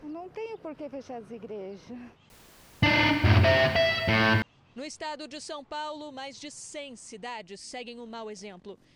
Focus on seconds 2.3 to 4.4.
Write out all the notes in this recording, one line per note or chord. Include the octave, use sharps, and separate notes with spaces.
D4 D#4
F#2 A2
C5 E5
E5
A2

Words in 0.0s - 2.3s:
Não tenho por que fechar as igrejas.